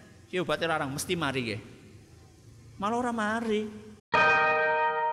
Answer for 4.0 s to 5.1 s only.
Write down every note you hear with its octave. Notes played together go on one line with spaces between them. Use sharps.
A#4 D#5 G5